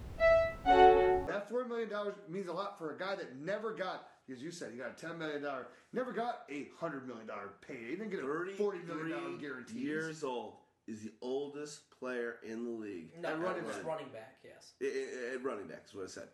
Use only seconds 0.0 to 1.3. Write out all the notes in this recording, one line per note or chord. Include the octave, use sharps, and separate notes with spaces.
E5
C#4 F#4 A4 F#5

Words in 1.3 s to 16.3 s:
that four million dollars means a lot for a guy that never got, as you said, he got a ten million dollar, never got a hundred million dollar pay. He didn't get a forty million dollar 33 guarantee. years old is the oldest player in the league. No, At running it's back. running back. Yes. I- I- At running back is what I said.